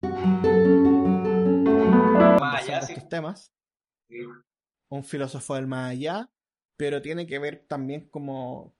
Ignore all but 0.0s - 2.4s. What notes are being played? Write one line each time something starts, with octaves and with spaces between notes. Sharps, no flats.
F#4
F#3
A4
C#4
F#4
F#3
A4
C#4
A3 F#4
F#3 A3
B3
A4
D4
E4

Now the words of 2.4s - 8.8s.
más allá, de sí. estos temas. Sí. Un filósofo del más allá, pero tiene que ver también como